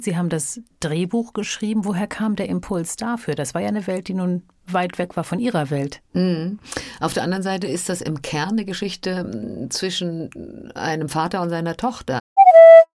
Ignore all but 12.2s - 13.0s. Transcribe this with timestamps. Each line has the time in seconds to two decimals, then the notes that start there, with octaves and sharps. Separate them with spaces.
12.38 G5
12.45 F#5
12.53 E5